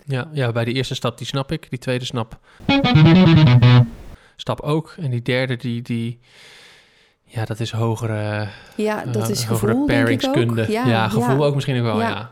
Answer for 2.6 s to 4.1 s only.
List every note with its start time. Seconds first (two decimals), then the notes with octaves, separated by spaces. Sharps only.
2.69 C#4
2.85 B3
2.95 D#3
3.05 E3
3.15 F#3
3.26 E3
3.36 D#3
3.47 B2
3.62 B2